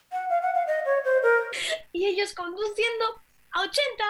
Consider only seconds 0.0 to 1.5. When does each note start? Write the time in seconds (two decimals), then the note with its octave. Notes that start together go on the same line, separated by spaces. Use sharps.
0.12 F#5
0.30 F5
0.42 F#5
0.55 F5
0.67 D#5
0.86 C#5
1.05 C5
1.23 A#4